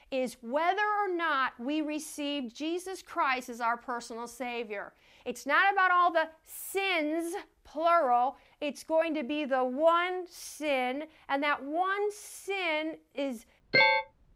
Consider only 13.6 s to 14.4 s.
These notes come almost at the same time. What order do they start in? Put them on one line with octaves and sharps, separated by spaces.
C5 C#5 A5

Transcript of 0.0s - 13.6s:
is whether or not we receive Jesus Christ as our personal Savior. It's not about all the sins, plural. It's going to be the one sin, and that one sin is